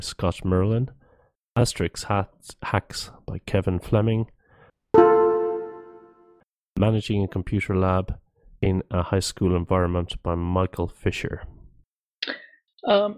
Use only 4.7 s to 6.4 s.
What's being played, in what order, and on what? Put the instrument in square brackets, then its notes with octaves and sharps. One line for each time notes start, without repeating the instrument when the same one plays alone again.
[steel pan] F4 A4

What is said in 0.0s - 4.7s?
Scott Merrill, Asterisk Hacks by Kevin Fleming,